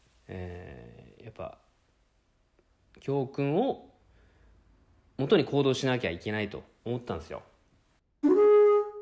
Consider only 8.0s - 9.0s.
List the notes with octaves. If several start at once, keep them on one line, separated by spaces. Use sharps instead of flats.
D4
F#4
G#4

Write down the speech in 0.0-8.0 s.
えーやっぱ、教訓を元に行動しなきゃいけないと思ったんですよ。